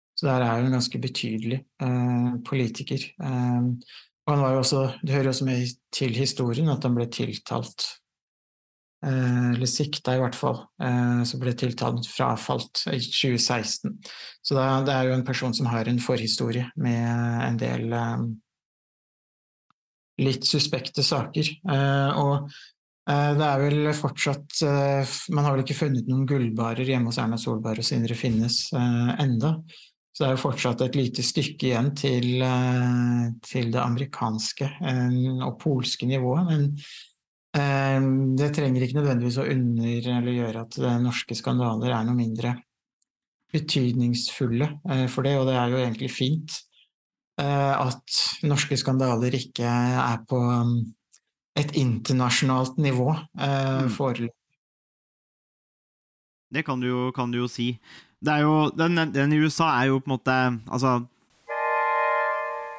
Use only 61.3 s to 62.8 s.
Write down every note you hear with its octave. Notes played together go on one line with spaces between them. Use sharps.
A#4 D5 D#5 G#5 A5 C6